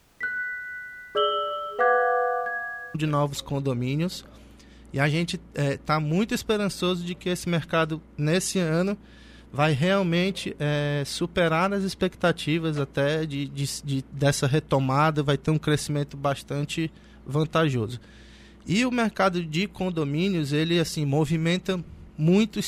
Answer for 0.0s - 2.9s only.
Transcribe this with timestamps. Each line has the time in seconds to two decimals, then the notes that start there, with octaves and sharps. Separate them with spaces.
0.21 F#6 B6
1.15 G#4 D5 E6 F#7 G7
1.79 B4 F5 F#5 D6 F#6 G#6
2.46 G#6